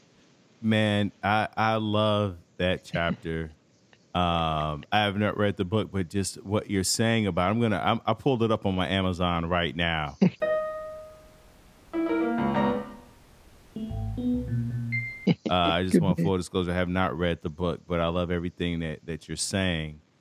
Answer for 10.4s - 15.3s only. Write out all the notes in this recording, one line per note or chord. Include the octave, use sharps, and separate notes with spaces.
D#5
E4
E4 A#4
A#3
C#2
C#2 B3 D5 A#5
A3
G#1
B3
B1
A#2
A#2
C7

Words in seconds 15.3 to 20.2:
Uh, I just want full disclosure. I have not read the book, but I love everything that that you're saying